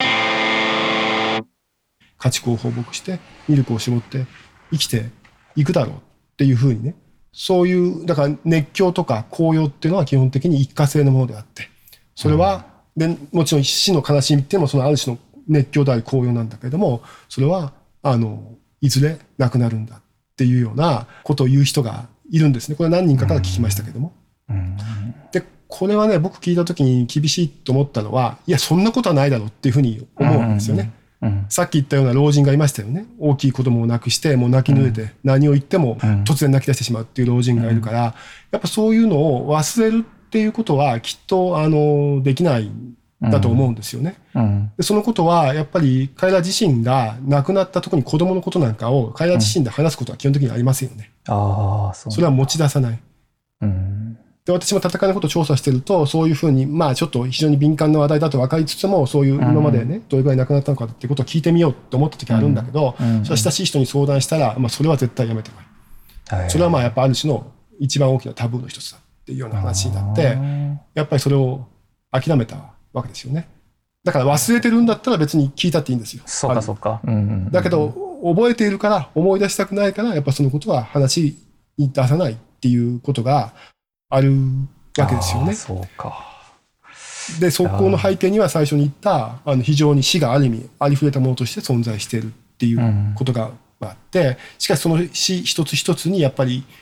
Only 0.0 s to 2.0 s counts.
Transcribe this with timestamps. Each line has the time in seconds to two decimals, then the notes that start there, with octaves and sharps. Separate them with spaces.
0.01 A2 C4